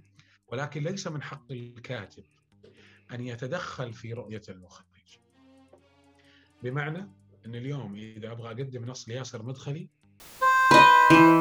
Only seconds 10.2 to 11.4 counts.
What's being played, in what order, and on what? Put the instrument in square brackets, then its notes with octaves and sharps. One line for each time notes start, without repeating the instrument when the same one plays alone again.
[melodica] C5
[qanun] B4 D#5
E3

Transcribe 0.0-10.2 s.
ولكن ليس من حق الكاتب أن يتدخل في رؤية المخرج. بمعنى إن اليوم إذا أبغى أقدم نص لياسر مدخلي